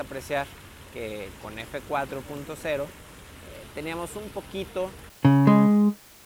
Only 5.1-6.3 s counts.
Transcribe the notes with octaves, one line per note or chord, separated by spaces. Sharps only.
C#3
G#3